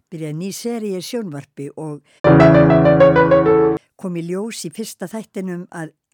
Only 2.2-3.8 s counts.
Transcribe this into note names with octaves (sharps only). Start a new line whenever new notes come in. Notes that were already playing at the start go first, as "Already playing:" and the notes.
E2 C#3 E3 D5
E5
D5
E5
D5
C#5
B4
C#5
A4